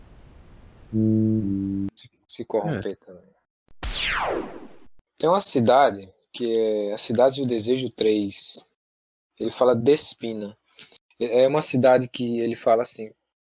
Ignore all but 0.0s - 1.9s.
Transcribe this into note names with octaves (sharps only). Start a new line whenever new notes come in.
A2
G2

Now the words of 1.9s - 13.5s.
Se, se corromper é. também. Tem uma cidade que é a Cidade do Desejo 3. Ele fala Despina. É uma cidade que ele fala assim,